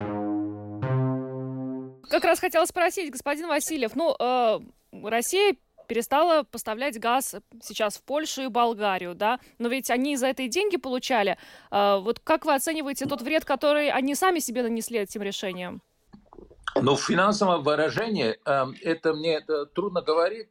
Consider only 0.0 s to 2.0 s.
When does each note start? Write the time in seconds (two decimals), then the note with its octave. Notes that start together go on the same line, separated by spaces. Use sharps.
0.01 G#2
0.82 C3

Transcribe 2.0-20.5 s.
как раз хотела спросить, господин Васильев, ну, э, Россия перестала поставлять газ сейчас в Польшу и Болгарию, да, но ведь они за это и деньги получали. А, вот как вы оцениваете тот вред, который они сами себе нанесли этим решением? Ну, в финансовом выражении э, это мне трудно говорить,